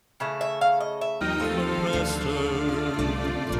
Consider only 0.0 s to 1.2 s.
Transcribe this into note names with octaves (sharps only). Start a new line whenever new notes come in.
C#3 E3 A3
E5
F5
D#5
E5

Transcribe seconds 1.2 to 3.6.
caressed her